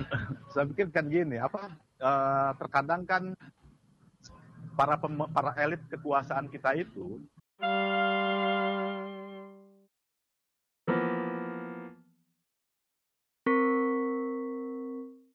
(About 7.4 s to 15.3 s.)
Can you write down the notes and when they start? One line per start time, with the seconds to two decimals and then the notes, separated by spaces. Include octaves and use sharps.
7.63 G3 F5 C6
10.87 E3 F3 A#3 B3
13.46 C4 A#4 C#6 B6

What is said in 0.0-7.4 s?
Saya pikir kan gini, apa uh, terkadang kan para para elit kekuasaan kita itu